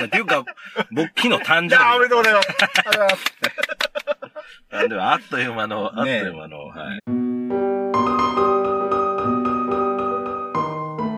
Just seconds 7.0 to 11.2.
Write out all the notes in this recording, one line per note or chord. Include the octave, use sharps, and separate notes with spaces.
B2
G3
B2 C6
D#6
C6
G3 D#6
D#6
G3
D#6
D#6
B2
D#6
G3 D#6
D#6
B3
D#6
D#3 C6
A3 B5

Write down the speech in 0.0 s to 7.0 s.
っていうか、僕昨日誕生日。いや、おめでとうございます。ありがとうございます。なんで、あっという間の、あっという間の、はい。